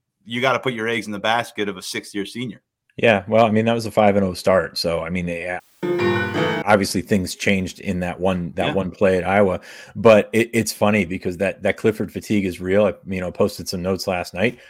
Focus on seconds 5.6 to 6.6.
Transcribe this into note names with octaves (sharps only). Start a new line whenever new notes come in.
F3
G2 A#2 D7
F#6
D#3 E3 A3